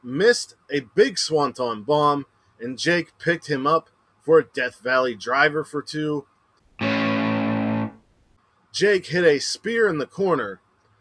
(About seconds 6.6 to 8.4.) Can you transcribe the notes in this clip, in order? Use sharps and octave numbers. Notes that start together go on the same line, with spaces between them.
A2 C#4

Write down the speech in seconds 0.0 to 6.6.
missed a big swanton bomb, and Jake picked him up for a Death Valley driver for two.